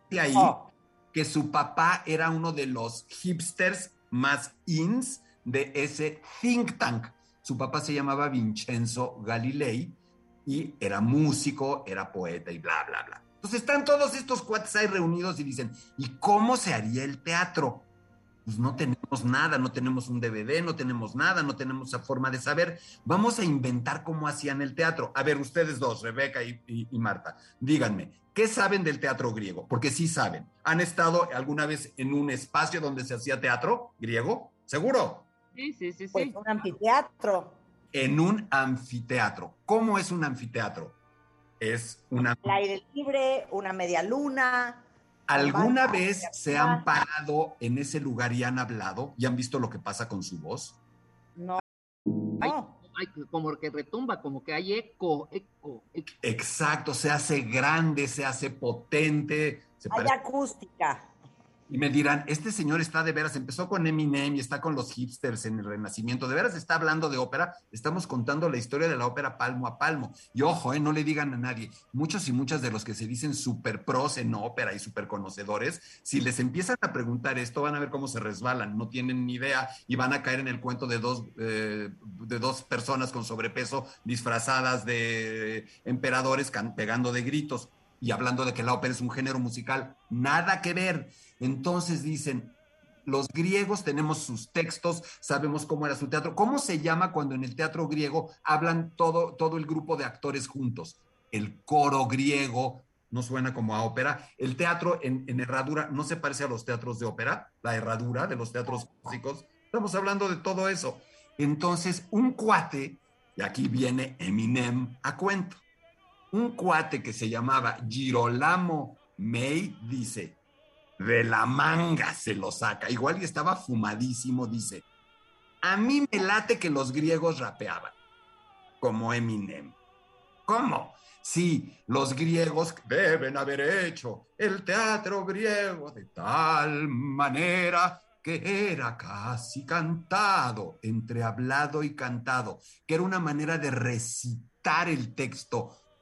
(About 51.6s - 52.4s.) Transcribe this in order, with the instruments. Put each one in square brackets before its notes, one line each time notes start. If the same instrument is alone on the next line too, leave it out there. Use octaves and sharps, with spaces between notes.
[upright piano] A2 E3 G#3 B3 D#4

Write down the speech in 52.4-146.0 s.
Ay. como que retumba, como que hay eco, eco, eco. Exacto, se hace grande, se hace potente. Se Hay parece- acústica. Y me dirán, este señor está de veras, empezó con Eminem y está con los hipsters en el Renacimiento, de veras está hablando de ópera, estamos contando la historia de la ópera palmo a palmo. Y ojo, eh, no le digan a nadie, muchos y muchas de los que se dicen super pros en ópera y super conocedores, si les empiezan a preguntar esto, van a ver cómo se resbalan, no tienen ni idea y van a caer en el cuento de dos, eh, de dos personas con sobrepeso disfrazadas de emperadores pegando de gritos y hablando de que la ópera es un género musical, nada que ver. Entonces dicen, los griegos tenemos sus textos, sabemos cómo era su teatro. ¿Cómo se llama cuando en el teatro griego hablan todo, todo el grupo de actores juntos? El coro griego, no suena como a ópera. El teatro en, en herradura no se parece a los teatros de ópera, la herradura de los teatros clásicos. Estamos hablando de todo eso. Entonces, un cuate, y aquí viene Eminem a cuento, un cuate que se llamaba Girolamo May dice, de la manga se lo saca, igual y estaba fumadísimo, dice, a mí me late que los griegos rapeaban, como Eminem. ¿Cómo? Sí, los griegos deben haber hecho el teatro griego de tal manera que era casi cantado, entre hablado y cantado, que era una manera de recitar el texto